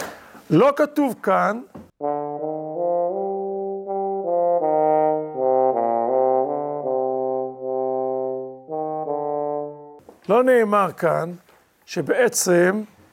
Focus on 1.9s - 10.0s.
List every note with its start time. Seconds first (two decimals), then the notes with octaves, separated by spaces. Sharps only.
2.01 D3
2.39 D#3
2.76 F3
3.12 G3
3.86 G3
4.24 F3
4.61 D#3
5.36 C3
5.73 A#2
6.09 C3
6.46 D3
6.83 C3
7.58 C3
8.69 D#3
9.06 D3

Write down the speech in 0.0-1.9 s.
לא כתוב כאן,